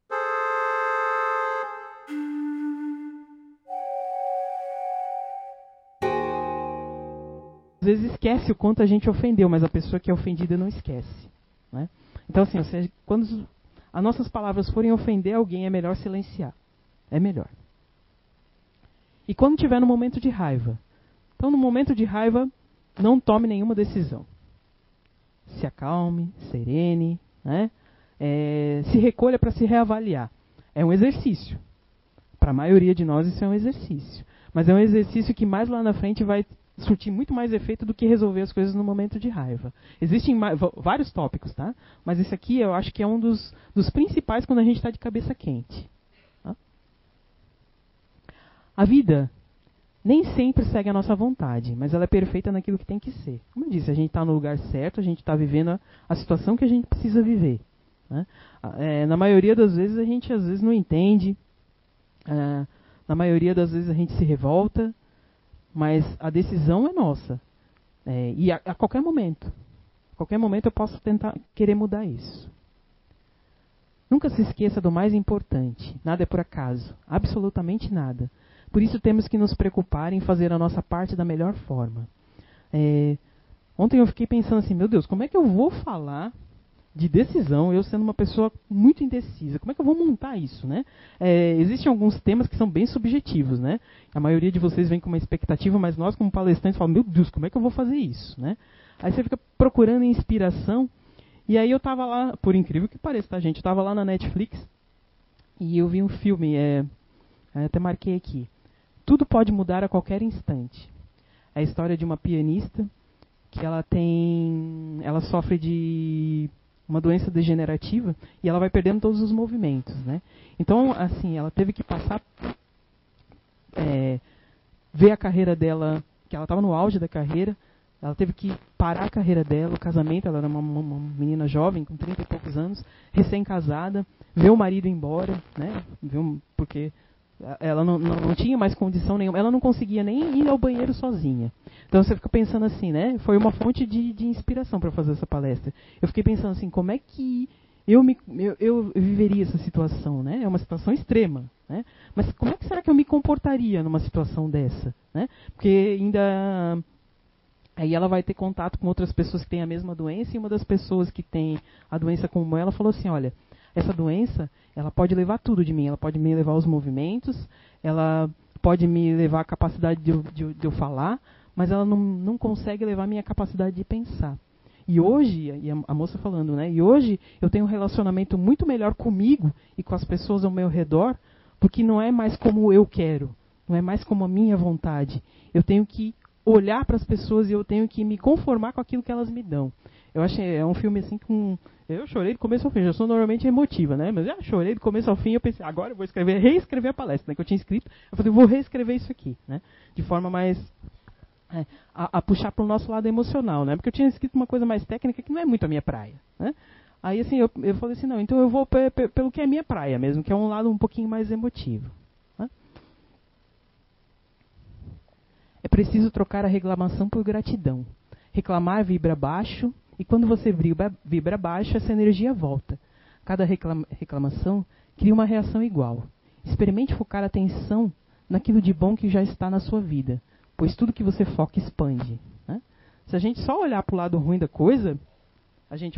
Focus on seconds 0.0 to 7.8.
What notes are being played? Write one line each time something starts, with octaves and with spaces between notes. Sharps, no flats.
G#4 A4 C5
D4
C#5 F#5 G5
D#2 F#4 G#4 C5 G5 G#5